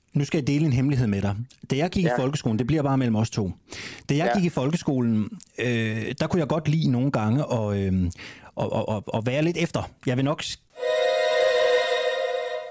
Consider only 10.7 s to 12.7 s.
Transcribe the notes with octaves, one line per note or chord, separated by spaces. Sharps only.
B4 C5 D#5 F5 A#6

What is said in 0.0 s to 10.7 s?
Nu skal jeg dele en hemmelighed med dig. Da jeg gik ja. i folkeskolen, det bliver bare mellem os to. Da jeg ja. Gik i folkeskolen, øh, der kunne jeg godt lide nogle gange at, øh, at, at, at, at være lidt efter. Jeg vil nok,